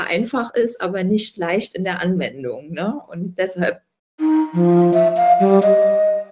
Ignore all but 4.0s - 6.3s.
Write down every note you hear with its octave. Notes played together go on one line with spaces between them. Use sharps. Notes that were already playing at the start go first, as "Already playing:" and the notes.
D#4
F3
E5
F5
G3
D#5